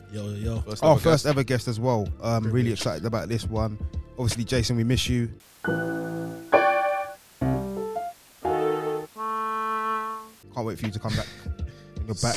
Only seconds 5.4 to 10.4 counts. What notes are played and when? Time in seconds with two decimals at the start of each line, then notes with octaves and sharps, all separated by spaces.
5.64 A1 F#6
6.52 D5 G5 C#6 F#6 G#6
7.41 C2
7.53 G3
7.77 A4
7.95 F5
8.45 D#3 F#4 A4 F5 G#5
9.17 A3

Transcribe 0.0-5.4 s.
Yo, yo, yo. First Our ever first guest. ever guest as well. Um, really excited about this one. Obviously, Jason, we miss you.